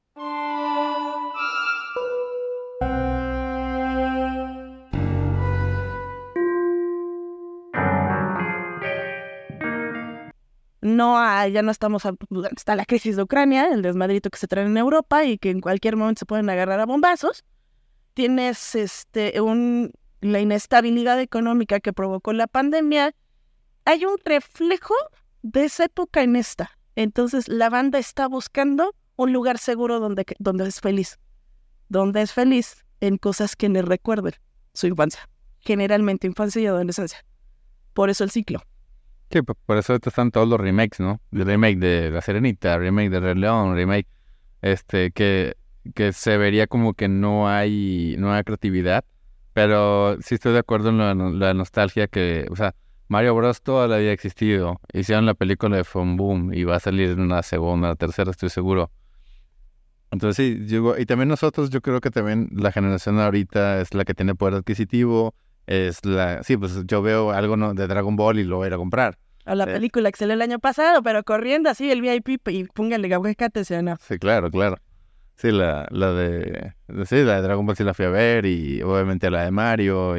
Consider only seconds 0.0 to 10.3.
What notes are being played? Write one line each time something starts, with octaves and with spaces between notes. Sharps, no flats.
D4 C6
B5
D6 E6 F6
B4
B1 C4 F#5
F#1 A#3 D4
B4
F4
F#2 D3 G3 B3 C4 D4
F#3 G3
F3 G#4
G4 C#5 D#5 G5
A#3 D#4
F5